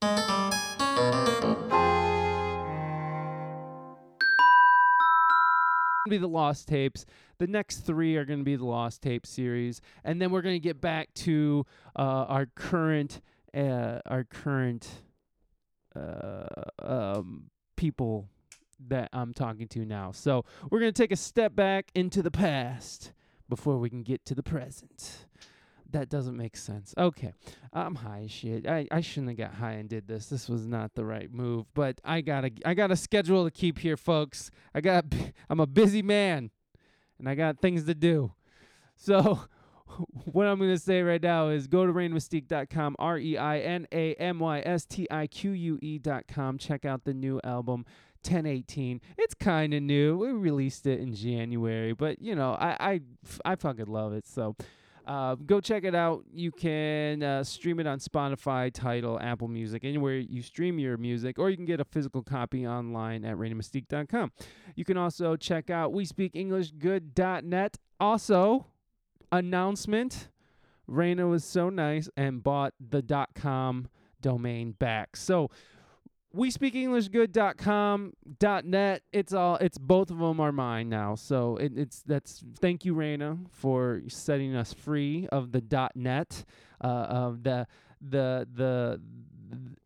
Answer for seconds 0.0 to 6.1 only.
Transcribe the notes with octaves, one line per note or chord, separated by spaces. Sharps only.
G#3
A4
G3
G#5
C#4
B2
C3
A#3
A1
F2 C4 F4 G#4 A5
D#3
G6
B5
E6
F6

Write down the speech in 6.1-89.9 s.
to be the lost tapes. The next three are going to be the lost tape series. And then we're going to get back to uh, our current uh, our current uh, um, people that i'm talking to now. So we're going to take a step back into the past before we can get to the present that doesn't make sense. Okay, I'm high as shit. I, I shouldn't have got high and did this. This was not the right move. But I got a I got a schedule to keep here, folks. I got I'm a busy man, and I got things to do. So what I'm gonna say right now is go to reinamystique.com, R E I N A M Y S T I Q U E.com. Check out the new album. 1018 it's kind of new we released it in january but you know I, I i fucking love it so uh, go check it out. You can uh, stream it on Spotify, Tidal, Apple Music, anywhere you stream your music, or you can get a physical copy online at ReinaMystique.com. You can also check out WeSpeakEnglishGood.net. Also, announcement Raina was so nice and bought the .com domain back. So we speak english good.com net. It's all it's both of them are mine now. So it, it's that's thank you Raina for setting us free of the dot net uh, of the the the,